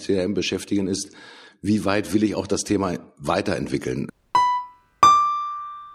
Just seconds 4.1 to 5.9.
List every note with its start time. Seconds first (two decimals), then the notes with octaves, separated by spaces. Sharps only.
4.35 B5
5.03 D6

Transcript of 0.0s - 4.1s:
CRM beschäftigen, ist, wie weit will ich auch das Thema weiterentwickeln?